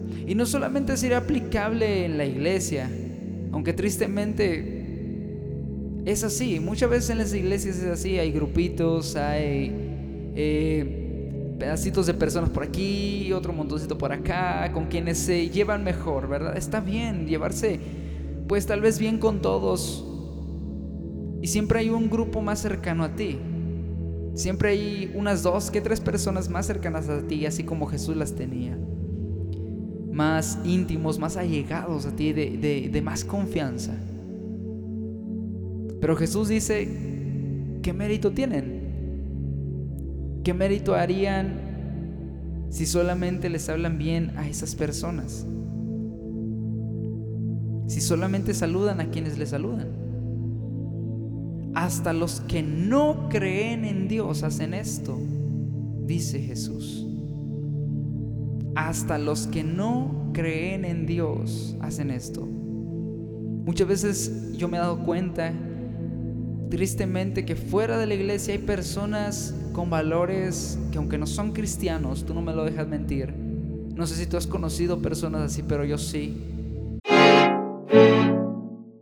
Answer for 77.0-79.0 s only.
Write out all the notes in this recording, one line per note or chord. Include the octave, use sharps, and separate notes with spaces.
D3 G3 C4 F4 G#4
A#2 F#3 A3 C#4